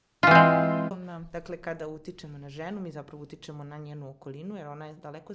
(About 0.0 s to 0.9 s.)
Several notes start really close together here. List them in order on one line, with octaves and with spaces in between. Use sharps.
F4 E3 C4 G#3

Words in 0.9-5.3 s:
Važno, da. Dakle, kada utičemo na ženu, mi zapravo utičemo na njenu okolinu, jer ona je daleko